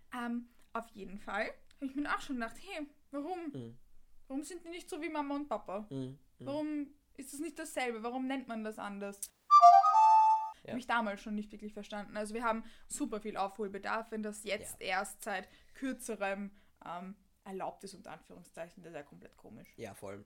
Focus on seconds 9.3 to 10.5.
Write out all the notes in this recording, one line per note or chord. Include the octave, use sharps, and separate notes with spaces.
D6
F5
G5
D#6
A5